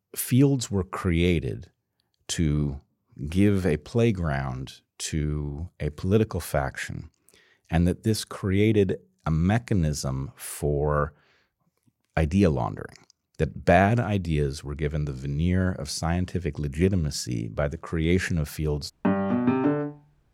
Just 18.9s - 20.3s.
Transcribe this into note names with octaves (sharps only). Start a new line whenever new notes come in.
G2
B2
C3
D3